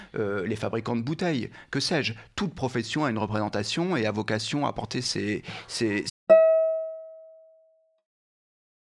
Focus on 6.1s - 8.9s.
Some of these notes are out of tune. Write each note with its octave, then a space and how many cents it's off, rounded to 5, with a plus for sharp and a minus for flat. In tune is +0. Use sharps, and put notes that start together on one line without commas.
E5 -40